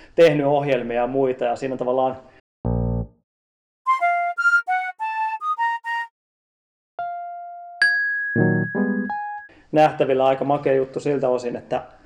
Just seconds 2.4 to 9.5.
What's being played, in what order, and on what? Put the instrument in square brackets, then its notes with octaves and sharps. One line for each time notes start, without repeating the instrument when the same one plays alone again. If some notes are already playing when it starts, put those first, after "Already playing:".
[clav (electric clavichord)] A#1
[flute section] C6
F5
F6
F#5
A5
D#6
A#5
A#5
[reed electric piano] F5
[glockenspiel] G#6
[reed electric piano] A#2 D#3 F#3
G3 G#3 B3
G#5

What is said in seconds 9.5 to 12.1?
nähtävillä aika makea juttu siltä osin, että